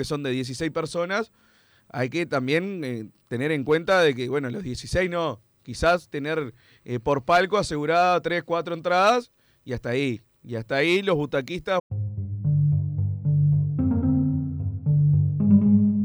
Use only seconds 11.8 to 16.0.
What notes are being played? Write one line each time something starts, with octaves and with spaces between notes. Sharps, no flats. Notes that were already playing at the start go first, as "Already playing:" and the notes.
G#2
G2
D3
G2
G2
D3
G2
F2 C4
A#3
D3 C4
F2
G2
D3
G2
G#2 G#3
G3
G#3
G#2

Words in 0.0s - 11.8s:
que son de 16 personas, hay que también eh, tener en cuenta de que, bueno, los 16 no, quizás tener eh, por palco asegurada 3, 4 entradas y hasta ahí. Y hasta ahí los butaquistas,